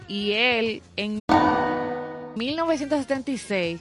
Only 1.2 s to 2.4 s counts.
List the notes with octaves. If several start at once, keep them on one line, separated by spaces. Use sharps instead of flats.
B3 D#4 F#5 A#5